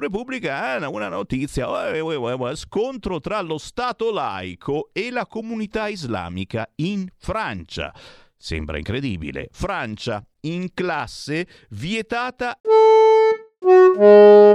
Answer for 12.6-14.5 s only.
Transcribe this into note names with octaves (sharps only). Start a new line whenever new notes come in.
A4
F#4
G#3